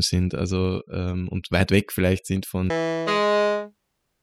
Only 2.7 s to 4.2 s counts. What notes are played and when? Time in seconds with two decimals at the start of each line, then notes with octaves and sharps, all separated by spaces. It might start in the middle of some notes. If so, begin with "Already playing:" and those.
Already playing: E3
3.06 G#3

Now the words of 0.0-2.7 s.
sind, also ähm, und weit weg vielleicht sind von